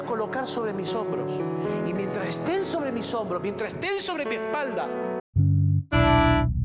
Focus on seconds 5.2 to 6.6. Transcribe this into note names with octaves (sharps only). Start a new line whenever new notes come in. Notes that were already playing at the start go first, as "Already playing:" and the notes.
G2 D3 C#4
D#1 B1 D4 E4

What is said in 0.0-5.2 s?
a colocar sobre mis hombros. Y mientras estén sobre mis hombros, mientras estén sobre mi espalda,